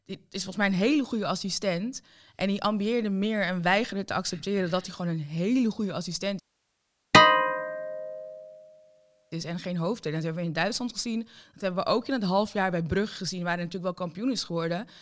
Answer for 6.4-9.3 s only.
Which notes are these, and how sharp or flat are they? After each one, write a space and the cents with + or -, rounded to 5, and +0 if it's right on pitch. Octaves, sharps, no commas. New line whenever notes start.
C5 +0 D#5 +0 B5 +0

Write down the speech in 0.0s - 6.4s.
Is volgens mij een hele goede assistent. En die ambieerde meer en weigerde te accepteren dat hij gewoon een hele goede assistent